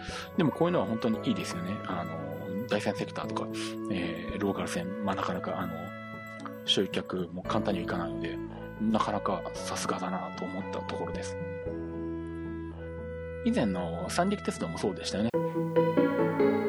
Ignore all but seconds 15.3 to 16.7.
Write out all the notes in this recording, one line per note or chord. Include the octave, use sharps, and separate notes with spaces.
E3 B4
E3
E3 B4
C#4
E3 A4
A3 G#4